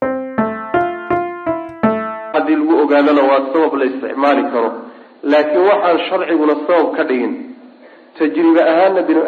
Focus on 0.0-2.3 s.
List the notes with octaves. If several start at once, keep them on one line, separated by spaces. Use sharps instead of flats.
C4
A3
F4
F4
E4
A3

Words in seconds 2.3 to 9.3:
haddii lagu ogaadana waa sabab la isticmaali karo laakiin waxaan sharciguna sabab ka dhigin tajribe ahaana binu